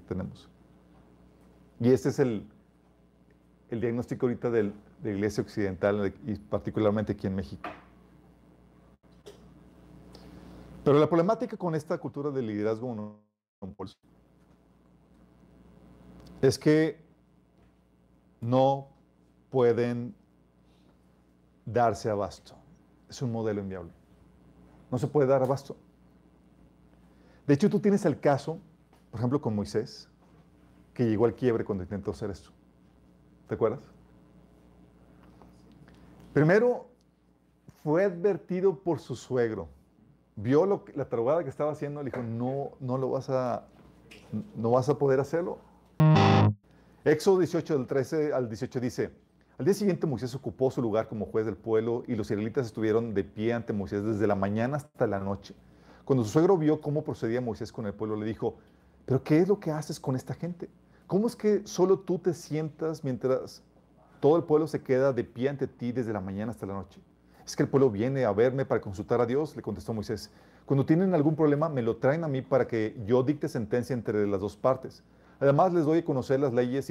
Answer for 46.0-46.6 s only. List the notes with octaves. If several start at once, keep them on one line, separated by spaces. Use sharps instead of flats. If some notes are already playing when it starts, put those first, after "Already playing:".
Already playing: D#3
G#2 G4